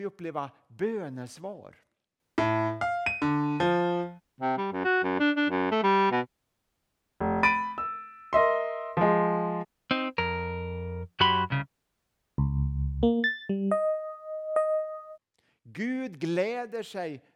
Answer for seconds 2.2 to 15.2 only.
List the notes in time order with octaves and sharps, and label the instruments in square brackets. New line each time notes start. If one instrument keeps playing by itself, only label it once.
[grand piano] A2
F5
D#7
D3
F3
[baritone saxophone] C3
G3
F#2
F#4
F#2
D4
D4
F#2
A3
G3
B2
[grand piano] F1
B5 A6 D7 D#7
E6
A#4 D#5 E5 C6
F3 G#3
[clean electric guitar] C4 D#4
F2 A#4
F#2 F#3 F#4 G4 B5 C6
C2 C#3
[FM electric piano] C#2
A#3
A6
G3
D#5
D#5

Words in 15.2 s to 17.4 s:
Gud gläder sig